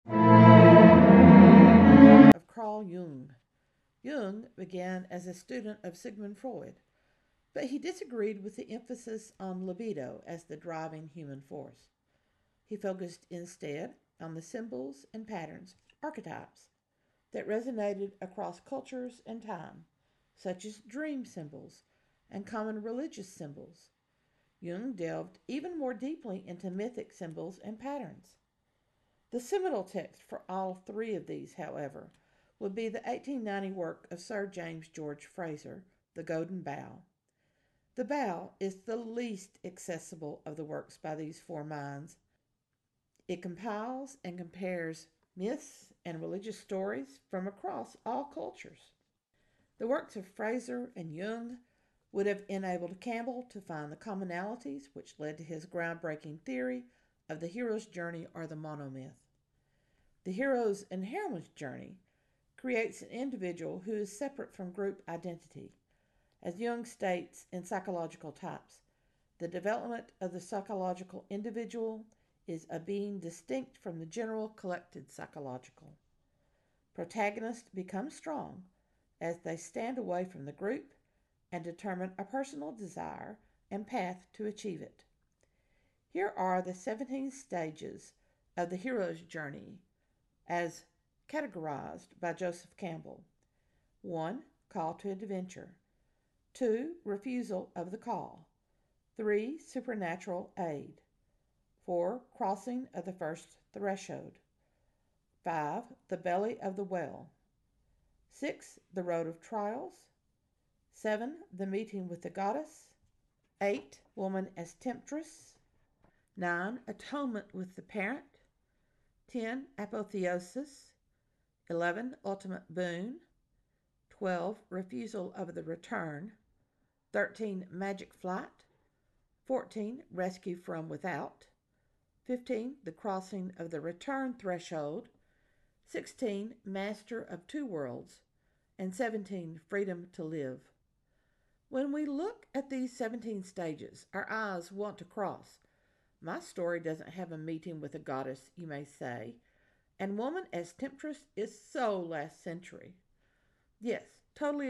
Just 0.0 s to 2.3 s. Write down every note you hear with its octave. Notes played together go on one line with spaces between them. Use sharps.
A#2 F3 A3 E4
F2 E3 G3 A#3
D3 A3 C#4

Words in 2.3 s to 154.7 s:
of Carl Jung. Jung began as a student of Sigmund Freud, but he disagreed with the emphasis on libido as the driving human force. He focused instead on the symbols and patterns archetypes that resonated across cultures and time, such as dream symbols and common religious symbols. Jung delved even more deeply into mythic symbols and patterns. The seminal text for all three of these, however, would be the 1890 work of Sir James George Frazer, The Golden Bough. The Bough is the least accessible of the works by these four minds. It compiles and compares myths, and religious stories from across all cultures. The works of Frazer and Jung would have enabled Campbell to find the commonalities which led to his groundbreaking theory of the hero's journey or the monomyth. The hero's and heroine's journey creates an individual who is separate from group identity. As Jung states in Psychological Types, the development of the psychological individual is a being distinct from the general collected psychological. Protagonists become strong as they stand away from the group and determine a personal desire and path to achieve it. Here are the 17 stages of the hero's journey as categorized by Joseph Campbell 1. Call to adventure. 2. Refusal of the call. 3. Supernatural aid. 4. Crossing of the first threshold. 5. The belly of the whale. 6. The road of trials. 7. The meeting with the goddess. 8. Woman as temptress. 9. Atonement with the parent. 10. Apotheosis. 11. Ultimate boon. 12. Refusal of the return. 13. Magic flight. 14. Rescue from without. 15. The crossing of the return threshold. 16. Master of two worlds. And 17. Freedom to live. When we look at these 17 stages, our eyes want to cross. My story doesn't have a meeting with a goddess, you may say, and woman as temptress is so last century. Yes, totally